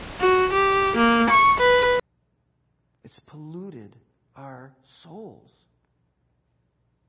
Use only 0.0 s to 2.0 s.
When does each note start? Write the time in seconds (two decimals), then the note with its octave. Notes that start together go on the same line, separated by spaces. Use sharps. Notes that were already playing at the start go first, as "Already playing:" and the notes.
0.20 F#4
0.52 G4
0.96 A#3
1.30 C#6
1.60 B4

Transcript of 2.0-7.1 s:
It's polluted our souls.